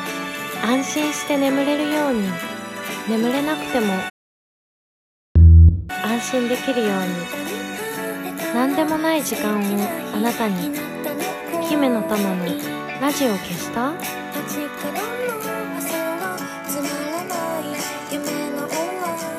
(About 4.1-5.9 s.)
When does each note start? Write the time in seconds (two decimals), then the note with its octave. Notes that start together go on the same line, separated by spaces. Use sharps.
5.35 E2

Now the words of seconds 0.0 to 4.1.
安心して眠れるように。眠れなくても